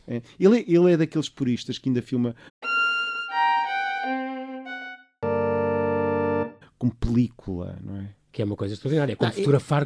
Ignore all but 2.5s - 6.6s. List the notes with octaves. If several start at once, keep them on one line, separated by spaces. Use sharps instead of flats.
F6
G5 A#5
F#5 G5
C4
F#5
G2 D3 A#3 A#4 D5 A5